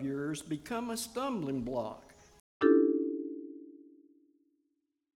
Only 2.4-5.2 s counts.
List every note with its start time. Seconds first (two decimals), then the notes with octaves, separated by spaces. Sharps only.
2.61 C#4 D4 E4 F4 G4 A4